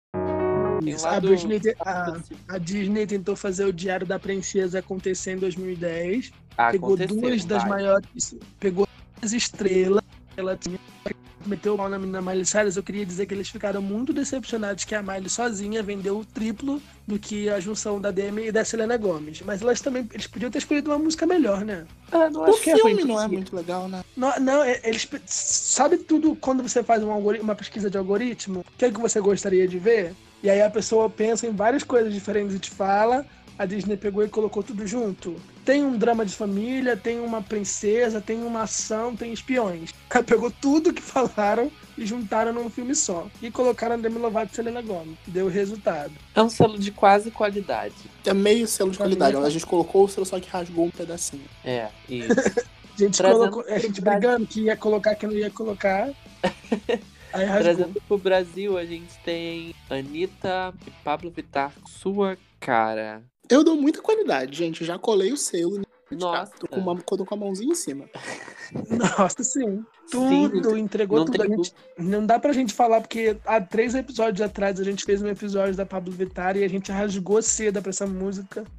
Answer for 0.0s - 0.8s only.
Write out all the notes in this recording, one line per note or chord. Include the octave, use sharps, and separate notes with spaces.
F#2 D#4
D#4
F#4
C#3 G#3
G#4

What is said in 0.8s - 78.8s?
A, do- te- a, a Disney tentou fazer o Diário da Princesa acontecer em 2010. Ah, pegou duas das vai. maiores. Pegou as estrelas. Ela tinha. Meteu o mal na menina Miley Cyrus. Eu queria dizer que eles ficaram muito decepcionados que a Miley sozinha vendeu o triplo do que a junção da Demi e da Selena Gomez. Mas elas também. Eles podiam ter escolhido uma música melhor, né? Ah, não O acho que é filme ruim. não é muito legal, né? Não, não, é- eles. Sabe tudo quando você faz um uma pesquisa de algoritmo? O que é que você gostaria de ver? E aí a pessoa pensa em várias coisas diferentes e te fala. A Disney pegou e colocou tudo junto. Tem um drama de família, tem uma princesa, tem uma ação, tem espiões. Ela pegou tudo que falaram e juntaram num filme só. E colocaram a Demi Lovato e Selena Gomez. Deu o resultado. É um selo de quase qualidade. É meio selo de qualidade. A gente colocou o selo, só que rasgou um pedacinho. É, isso. A gente, Trazendo colocou, a gente brigando que ia colocar, que não ia colocar. Trazendo pro Brasil, a gente tem Anitta e Pablo Vittar, sua cara. Eu dou muita qualidade, gente. Já colei o selo. Nossa. Tô com, uma, tô com a mãozinha em cima. Nossa, sim. Sim, Tudo, entregou não tudo. gente- não dá pra gente falar, porque há três episódios atrás a gente fez um episódio da Pablo Vittar e a gente rasgou seda pra essa música.